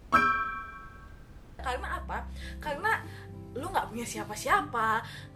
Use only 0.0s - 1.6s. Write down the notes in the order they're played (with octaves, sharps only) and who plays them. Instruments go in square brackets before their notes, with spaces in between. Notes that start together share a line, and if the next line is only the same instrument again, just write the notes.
[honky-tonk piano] C#6 E6 G6 D7